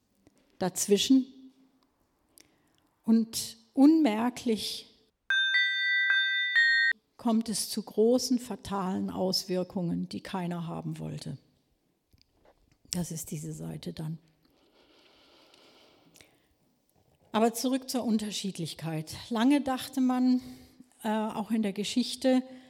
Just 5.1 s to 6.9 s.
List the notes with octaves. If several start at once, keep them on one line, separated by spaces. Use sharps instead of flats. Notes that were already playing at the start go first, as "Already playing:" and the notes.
G6
B6
G6
A#6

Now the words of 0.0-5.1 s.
dazwischen. Und unmerklich